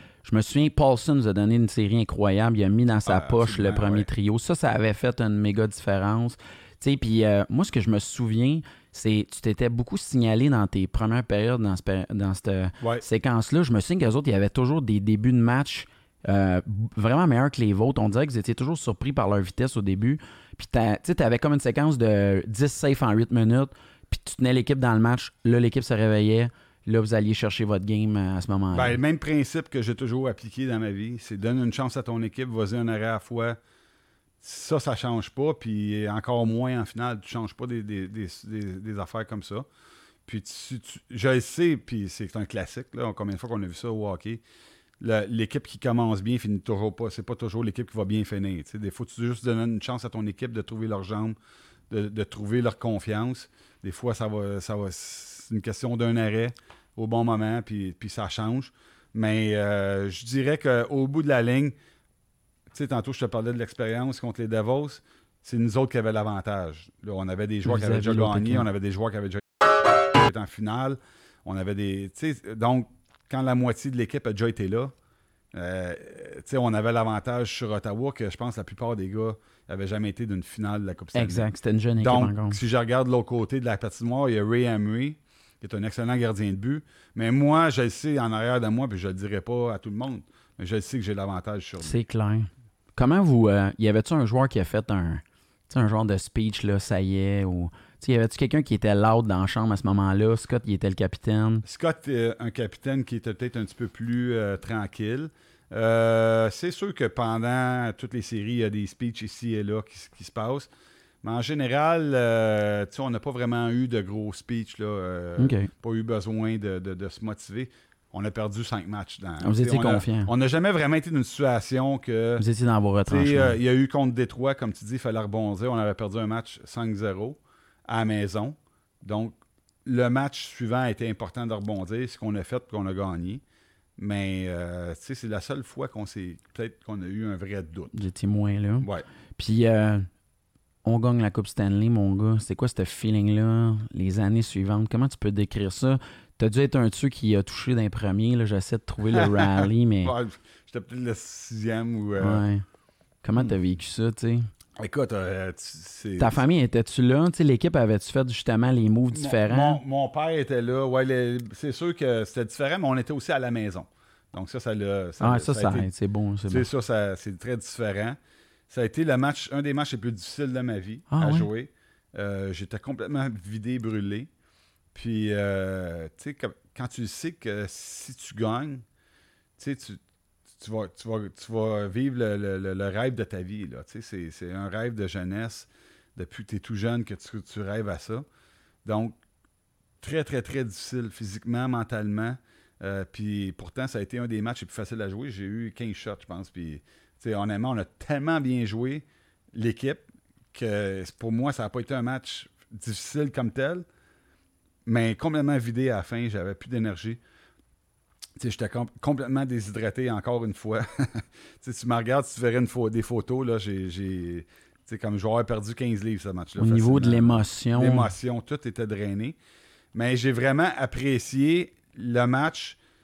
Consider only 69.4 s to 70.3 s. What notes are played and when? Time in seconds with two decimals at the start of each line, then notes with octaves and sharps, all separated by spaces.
69.61 G#4 C#5 D#5 D6 E6 F#6
69.84 G4 C#5 D#5 F5 C#6 E6
70.14 C#2 A#2 G#4 B5 F7